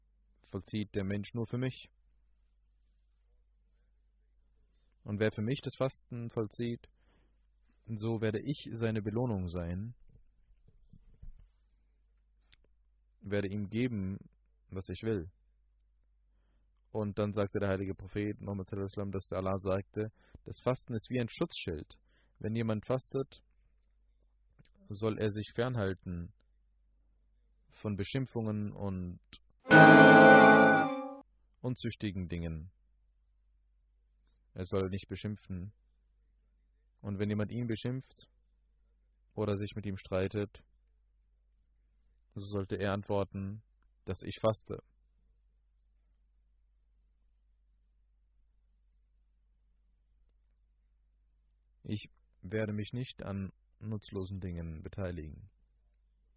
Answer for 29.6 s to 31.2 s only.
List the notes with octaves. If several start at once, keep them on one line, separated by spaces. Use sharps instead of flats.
G#2 D#3 E3 A3 C4 C#4 D6 F#6